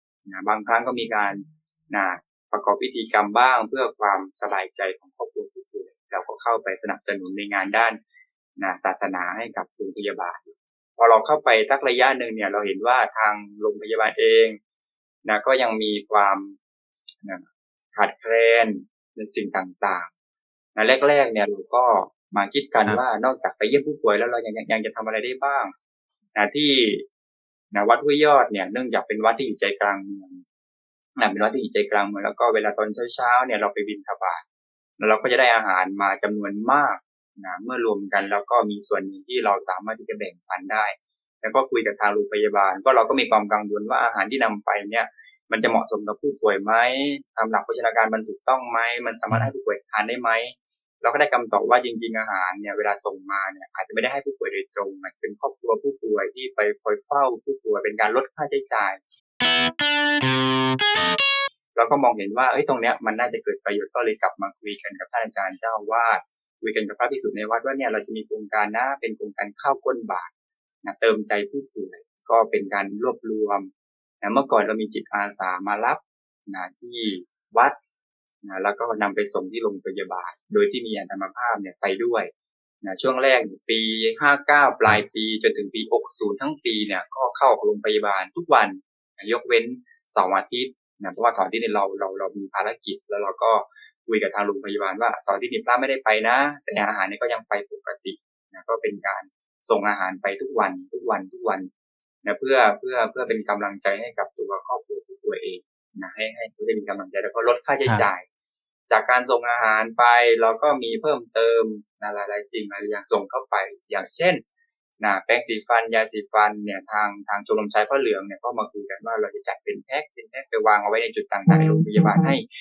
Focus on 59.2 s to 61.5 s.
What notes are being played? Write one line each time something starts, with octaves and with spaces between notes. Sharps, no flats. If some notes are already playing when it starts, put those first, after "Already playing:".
B3 E4
D4
C3
G#4
A4 D#5
C#5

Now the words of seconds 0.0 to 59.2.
นะบางครั้งก็มีการนะประกอบพิธีกรรมบ้าง เพื่อความสบายใจของครอบครัวผู้ป่วยเราก็เข้าไปสนับสนุนในงานด้านนะศาสนาให้กับโรงพยาบาลพอเราเข้าไปทักระยะหนึ่งเนี่ยเราเห็นว่าทางโรงพยาบาลเองนะก็ยังมีความนะขาดแคลนในสิ่งต่างๆนะแรกๆเนี่ยเราก็มาคิดกันว่านอกจากไปเยี่ยมผู้ป่วยแล้วเรายังยังจะทำอะไรได้บ้างนะที่นะวัดห้วยยอดเนี่ยเนื่องจากเป็นวัดที่อยู่ใจกลางเมืองนะเป็นวัดที่อยู่ใจกลางเมืองแล้วก็เวลาตอนเช้าๆเนี่ยเราไปบินทบาทแล้วเราก็จะได้อาหารมาจำนวนมากนะเมื่อรวมกันแล้วก็มีส่วนหนึ่งที่เราสามารถที่จะแบ่งปันได้แล้วก็คุยกับทางโรงพยาบาล ก็เราก็มีความกังวลว่าอาหารที่นำไปเนี่ยมันจะเหมาะสมกับผู้ป่วยไหมตามหลักโภชนาการมันถูกต้องไหมมันสามารถให้ผู้ป่วยทานได้ไหมเราก็ได้คำตอบว่าจริงๆอาหารเนี่ยเวลาส่งมาเนี่ยอาจจะไม่ได้ให้ผู้ป่วยโดยตรงมันเป็นครอบครัวผู้ป่วยที่ไปคอยเฝ้าผู้ป่วยเป็นการลดค่าใช้จ่าย